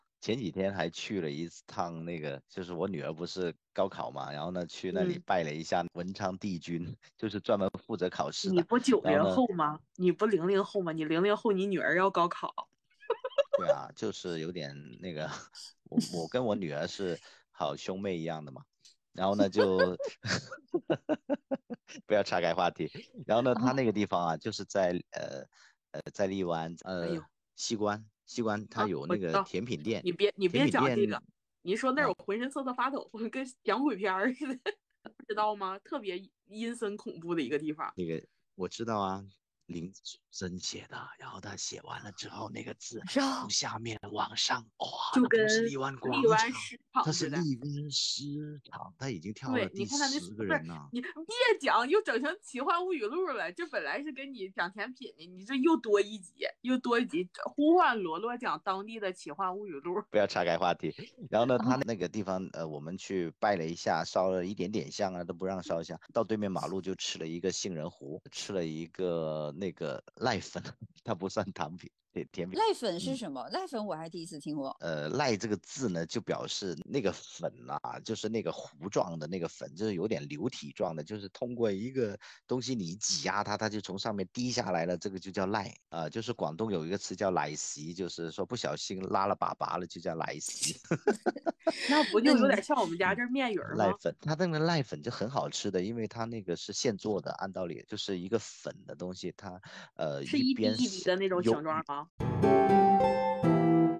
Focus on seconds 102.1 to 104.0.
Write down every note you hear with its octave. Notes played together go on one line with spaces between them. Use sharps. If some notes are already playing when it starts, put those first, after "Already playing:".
E2 G2 B2 D3 D#3
G#3 C#4 G4 A4 E5
G3 C4 G4
C5 A5
E3 A#3 E4 G4